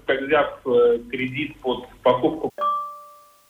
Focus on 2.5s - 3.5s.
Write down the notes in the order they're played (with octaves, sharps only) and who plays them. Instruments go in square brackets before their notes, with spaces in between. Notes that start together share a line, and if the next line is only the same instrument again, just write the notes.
[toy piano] D5 D6